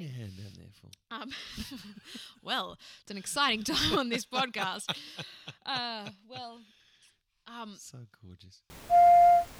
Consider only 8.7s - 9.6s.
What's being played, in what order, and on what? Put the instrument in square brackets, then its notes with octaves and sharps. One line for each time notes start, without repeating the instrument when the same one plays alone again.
[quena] F5